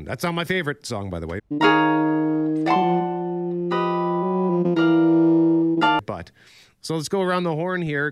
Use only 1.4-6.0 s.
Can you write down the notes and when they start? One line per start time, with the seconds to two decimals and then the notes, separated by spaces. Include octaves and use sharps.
1.51 D3
1.60 D#3 G#4 C#5 F5 A#5
2.66 E3 D5 F#5 A5 C6
2.76 F#3
2.83 F3
3.02 F3
3.71 G4 B4 D#5
4.23 F#3
4.50 F3
4.65 F3
4.76 E3 A#4 D5 F5
5.77 E3
5.81 D#3 D5 F5 A5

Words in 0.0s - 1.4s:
That's not my favorite song, by the way.